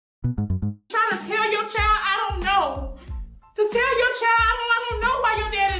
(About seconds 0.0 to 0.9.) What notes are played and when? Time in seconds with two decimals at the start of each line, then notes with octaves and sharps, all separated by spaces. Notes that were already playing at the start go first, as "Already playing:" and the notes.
0.24 B2
0.38 G#2
0.50 F#2
0.62 G#2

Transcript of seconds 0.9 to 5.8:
try to tell your child, I don't know? To tell your child, I don't, I don't know why your daddy